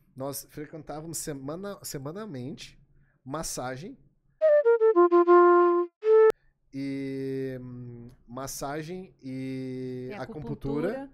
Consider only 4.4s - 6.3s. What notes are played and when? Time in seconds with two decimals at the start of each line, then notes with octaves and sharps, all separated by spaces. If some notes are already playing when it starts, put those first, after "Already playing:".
4.41 D#5
4.49 D5
4.64 A#4
4.80 A4
4.95 F4
5.11 F4
5.26 F4
6.04 A4